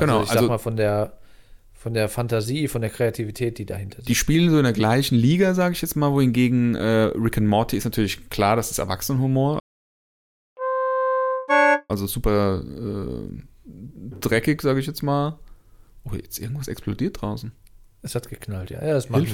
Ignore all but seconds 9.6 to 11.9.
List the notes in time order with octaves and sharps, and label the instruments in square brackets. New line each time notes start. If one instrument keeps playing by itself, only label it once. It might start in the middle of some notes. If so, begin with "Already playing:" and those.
[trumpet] C5
[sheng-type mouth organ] D4 C#5 C#6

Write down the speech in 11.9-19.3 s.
also super äh, dreckig, sage ich jetzt mal. Oh, jetzt irgendwas explodiert draußen. Es hat geknallt, ja. Ja, das machen Hilfe.